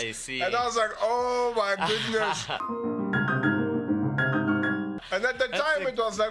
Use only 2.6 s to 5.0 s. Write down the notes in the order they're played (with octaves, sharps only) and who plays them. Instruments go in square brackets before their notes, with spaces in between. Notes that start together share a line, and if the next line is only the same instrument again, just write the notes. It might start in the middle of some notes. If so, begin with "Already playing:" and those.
Already playing: [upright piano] C6 D#6
A#3
A#1
G3
C#2 F6 G#6
C3 D#6 G6
G#2 F6 G#6
A#3
A#1
G#2
C#2
C3 F6 G#6
G#2 D#6 G6
G#2 C#6 F6
G3 F6 G#6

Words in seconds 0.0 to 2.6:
things. I see. And I was like, oh my goodness.